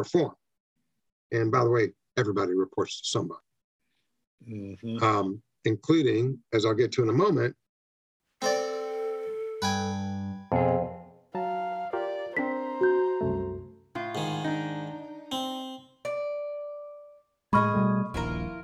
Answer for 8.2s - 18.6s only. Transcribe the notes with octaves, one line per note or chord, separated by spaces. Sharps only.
C4 A4 C5 D5
G2 B4 G5 G#5
F2 B2 C4 G#4
F#3 F5 A5 A#5
F4 G4 A#4 D5
C4 D4 A#4 C5 A#5 B6
F#4 G6
C2 F#2 A3
A2 F4
G#2 D#3
D4 D#4
C4
D5
A2 G#3 G#4 D#5 G#5 B5 C#6 F6
B2 G3 A3
D#1 A#1 E4 F4 A#4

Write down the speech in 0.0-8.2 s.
or form. And by the way, everybody reports to somebody, mm-hmm. um, including, as I'll get to in a moment,